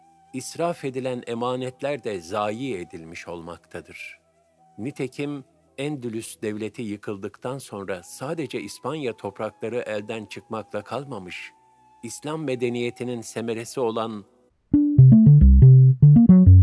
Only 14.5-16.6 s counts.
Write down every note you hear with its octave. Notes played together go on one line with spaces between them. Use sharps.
D4
C3
A3
D3
C2
C3
D3
A#3
F#3
F#2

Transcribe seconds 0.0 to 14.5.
israf edilen emanetler de zayi edilmiş olmaktadır. Nitekim Endülüs devleti yıkıldıktan sonra sadece İspanya toprakları elden çıkmakla kalmamış, İslam medeniyetinin semeresi olan